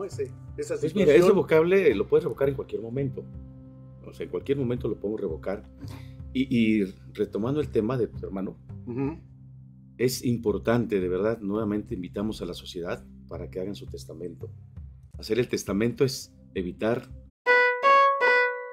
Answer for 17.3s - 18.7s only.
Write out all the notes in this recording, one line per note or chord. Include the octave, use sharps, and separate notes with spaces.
B4
C#5
B4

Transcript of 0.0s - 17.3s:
Ese, esa situación. mira, es revocable, lo puedes revocar en cualquier momento. O sea, en cualquier momento lo podemos revocar. Y, retomando el tema de tu hermano, es importante, de verdad, nuevamente invitamos a la sociedad para que hagan su testamento. Hacer el testamento es evitar